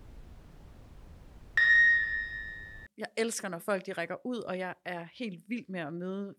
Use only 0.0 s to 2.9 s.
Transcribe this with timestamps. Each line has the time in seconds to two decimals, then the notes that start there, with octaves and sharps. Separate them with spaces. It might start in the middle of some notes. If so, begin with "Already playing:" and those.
1.57 A6 A#6